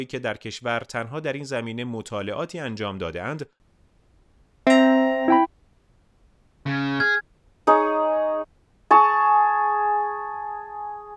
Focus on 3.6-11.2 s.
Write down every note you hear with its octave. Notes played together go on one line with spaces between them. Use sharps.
C4 E5 A#5
E4 G5 B5
C#3
G#4 F6 G#6
D#4 G#4 C#5
G#4 A5 C#6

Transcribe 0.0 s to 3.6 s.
که در کشور تنها در این زمینه مطالعاتی انجام دادهاند